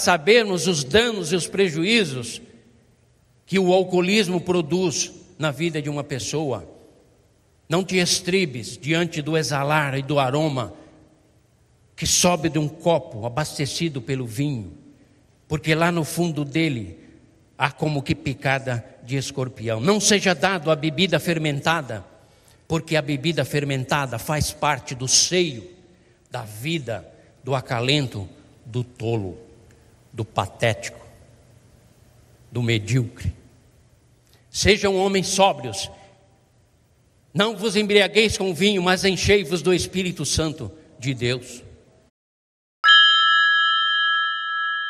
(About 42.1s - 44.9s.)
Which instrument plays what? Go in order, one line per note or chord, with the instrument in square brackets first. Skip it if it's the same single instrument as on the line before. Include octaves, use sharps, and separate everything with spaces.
[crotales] E6 G#6 A6 G7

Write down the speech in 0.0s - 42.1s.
sabermos os danos e os prejuízos que o alcoolismo produz na vida de uma pessoa. Não te estribes diante do exalar e do aroma que sobe de um copo abastecido pelo vinho, porque lá no fundo dele há como que picada de escorpião. Não seja dado a bebida fermentada, porque a bebida fermentada faz parte do seio da vida, do acalento do tolo, do patético, do medíocre. Sejam homens sóbrios, não vos embriagueis com vinho, mas enchei-vos do Espírito Santo de Deus.